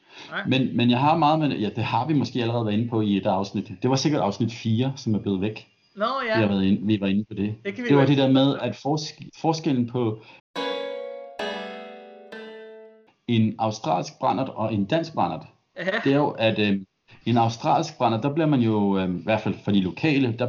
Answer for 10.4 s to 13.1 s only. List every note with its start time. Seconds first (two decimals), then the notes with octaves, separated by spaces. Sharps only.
10.56 A#3 C#4 B4 C#5
11.39 G3 A3 B3 G#4 E5
12.32 A3